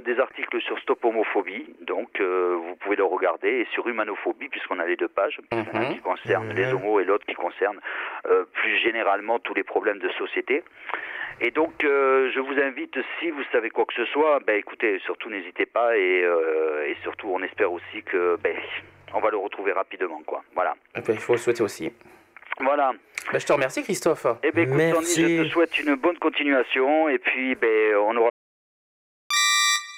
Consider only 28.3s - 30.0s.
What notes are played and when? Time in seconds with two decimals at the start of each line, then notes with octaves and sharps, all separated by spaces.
29.30 D6
29.33 A#6
29.36 B6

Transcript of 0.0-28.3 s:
des articles sur Stop Homophobie, donc euh, vous pouvez le regarder, et sur Humanophobie, puisqu'on a les deux pages, un qui concerne les homos et l'autre qui concerne euh, plus généralement tous les problèmes de société. Et donc, je vous invite, si vous savez quoi que ce soit, ben écoutez, surtout n'hésitez pas, et, et surtout, on espère aussi que ben, on va le retrouver rapidement, quoi. Voilà. Eh ben, il faut le souhaiter aussi. Voilà. Bah, je te remercie Christophe. Eh ben, écoute, Sandy, je te souhaite une bonne continuation et puis ben, on aura